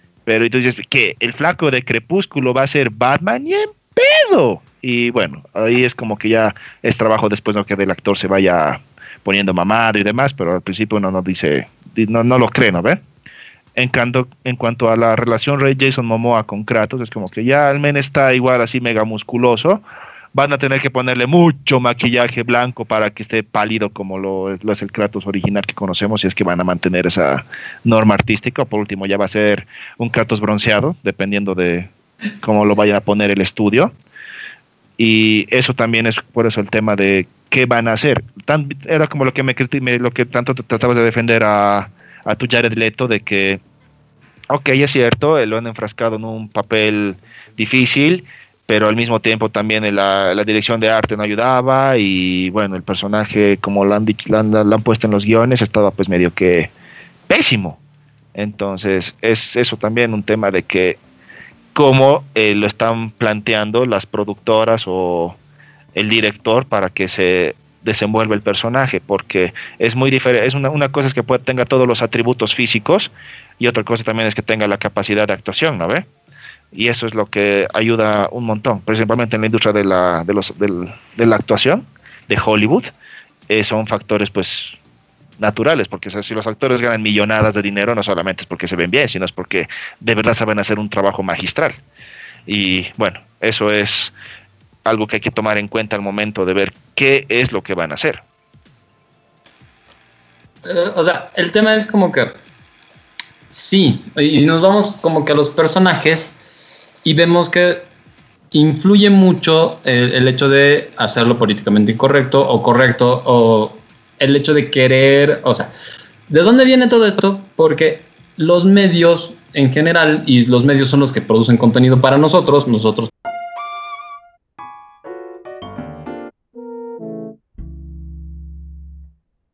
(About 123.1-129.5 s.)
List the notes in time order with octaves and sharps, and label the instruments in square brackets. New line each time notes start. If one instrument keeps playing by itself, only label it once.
[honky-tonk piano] F5
[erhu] D6
[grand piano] G#5 B5 C#6 D6
F4 F#4 A4 B4 C#5
F#4 D5 D#5
G1 A4 F5 C#6 G7
D#2 D3 D5
A#3 C4 D4 F4 G4 A4
[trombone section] B3 A#4
C#3 E3 A3
[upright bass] C#2 E3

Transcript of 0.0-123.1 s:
Pero entonces, que el flaco de Crepúsculo va a ser Batman y en pedo. Y bueno, ahí es como que ya es trabajo después de que el actor se vaya poniendo mamado y demás, pero al principio uno no dice, no, no lo cree, ¿no ve? En cuanto, en cuanto a la relación Rey Jason Momoa con Kratos, es como que ya el men está igual así mega musculoso. Van a tener que ponerle mucho maquillaje blanco para que esté pálido como lo, lo es el Kratos original que conocemos, y es que van a mantener esa norma artística. Por último, ya va a ser un Kratos bronceado, dependiendo de cómo lo vaya a poner el estudio. Y eso también es por eso el tema de qué van a hacer. Tan, era como lo que me, lo que tanto tratabas de defender a, a tu Jared Leto de que, ok, es cierto, lo han enfrascado en un papel difícil, pero al mismo tiempo también la, la dirección de arte no ayudaba y bueno, el personaje como lo han, lo han, puesto en los guiones estaba pues medio que pésimo. Entonces es eso también un tema de que cómo eh, lo están planteando las productoras o el director para que se desenvuelve el personaje, porque es muy diferente, es una, una cosa es que pueda, tenga todos los atributos físicos y otra cosa también es que tenga la capacidad de actuación, ¿no ve? Y eso es lo que ayuda un montón, principalmente en la industria de la, de los, de la actuación de Hollywood, eh, son factores pues naturales, porque si los actores ganan millonadas de dinero, no solamente es porque se ven bien, sino es porque de verdad saben hacer un trabajo magistral. Y bueno, eso es algo que hay que tomar en cuenta al momento de ver qué es lo que van a hacer. Eh, o sea, el tema es como que sí, y nos vamos como que a los personajes y vemos que influye mucho el, hecho de hacerlo políticamente incorrecto o correcto o el hecho de querer, o sea, ¿de dónde viene todo esto? Porque los medios en general, y los medios son los que producen contenido para nosotros, nosotros